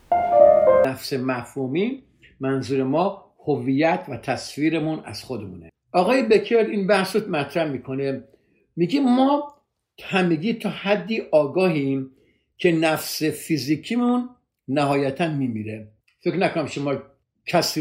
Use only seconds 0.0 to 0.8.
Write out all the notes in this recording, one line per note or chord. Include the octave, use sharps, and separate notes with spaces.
F5
D5
D#5
C5